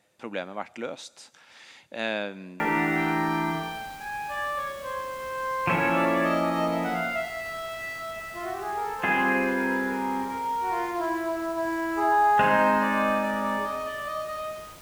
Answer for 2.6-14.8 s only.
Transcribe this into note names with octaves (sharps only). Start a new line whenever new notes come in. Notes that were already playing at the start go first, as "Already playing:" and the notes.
Already playing: E3 A3 D4 G4 A#4
F#5
F#5
G5
G#5
D5
C#5
C5
F3 A#3 C#4 E4 A4 C#5
D5
C#5
D5
D#5
D#5
E5
F#5
F5
E5
E5
F4
F#4
G4
G#4
A#4
A4
C5
G3 C4 F4 G#4 B4
C5
B4
A#4
B4
A#4
A#4
F#4
F4
F4
E4
E4
E4
G#4
G#3 C4 D#4 C5
D5
D5
D5
D#5
D5
D#5
D#5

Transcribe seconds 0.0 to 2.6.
problemet vært løst. Eh,